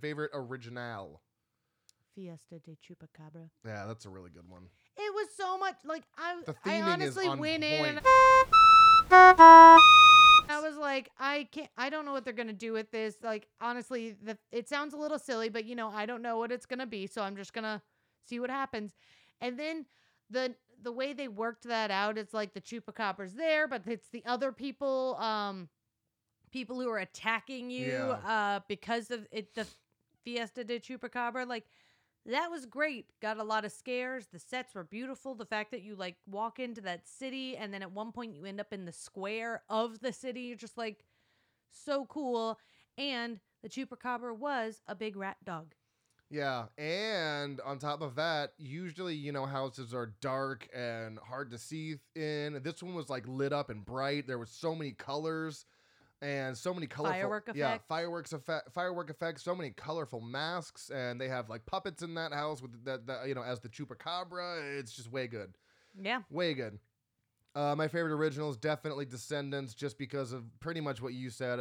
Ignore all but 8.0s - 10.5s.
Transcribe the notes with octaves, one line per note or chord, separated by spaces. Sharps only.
C5
E6
F#4
E4
D#6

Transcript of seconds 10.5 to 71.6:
I was like I can't I don't know what they're going to do with this. Like honestly, the it sounds a little silly, but you know, I don't know what it's going to be, so I'm just going to see what happens. And then the the way they worked that out, it's like the Chupacabra's there, but it's the other people um people who are attacking you Yeah. uh because of it the Fiesta de Chupacabra like that was great. Got a lot of scares. The sets were beautiful. The fact that you like walk into that city and then at one point you end up in the square of the city, you're just like so cool. And the chupacabra was a big rat dog. Yeah, and on top of that, usually you know houses are dark and hard to see in. This one was like lit up and bright. There was so many colors and so many colorful Firework Yeah, fireworks effect, firework effects. So many colorful masks, and they have like puppets in that house with that, that you know as the chupacabra. It's just way good, Yeah. way good. Uh, my favorite original is definitely Descendants, just because of pretty much what you said